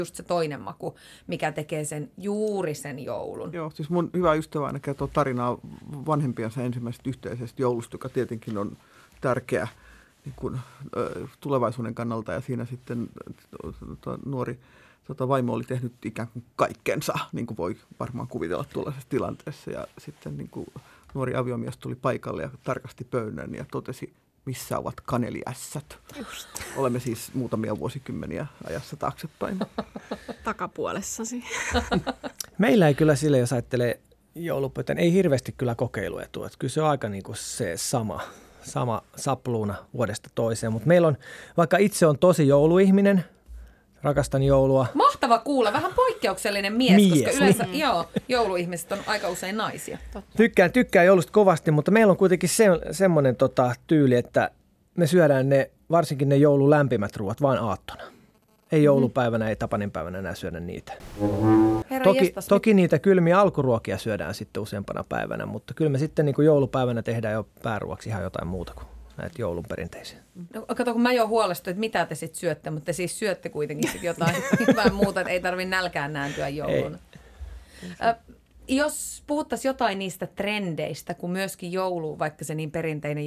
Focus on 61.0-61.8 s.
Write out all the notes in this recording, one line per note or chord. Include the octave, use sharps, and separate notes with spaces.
G#2
G2
A2